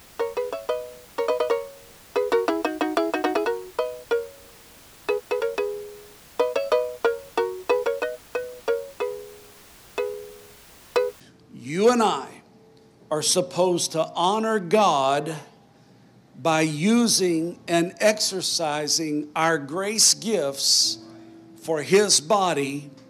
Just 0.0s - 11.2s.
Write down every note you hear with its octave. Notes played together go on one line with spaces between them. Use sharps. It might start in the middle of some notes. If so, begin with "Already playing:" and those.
A#4 C#5
G#4 B4
C#5 E5
B4 D#5
A#4 C#5
B4 D#5
B4 D#5
A#4 C#5
G#4 B4
F#4 A#4
E4 G#4
D#4 F#4
D#4 F#4
E4 G#4
D#4 F#4
D#4 F#4
E4 G#4
F#4 A#4
B4 D#5
A#4 C#5
G#4 B4
G#4 B4
A#4 C#5
G#4 B4
B4 D#5
C#5 E5
B4 D#5
A#4 C#5
F#4 A#4
G#4 B4
A#4 C#5
B4 D#5
B4 D#5
A#4 C#5
G#4 B4
G#4 B4
G#4 B4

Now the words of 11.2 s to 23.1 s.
You and I are supposed to honor God by using and exercising our grace gifts for His body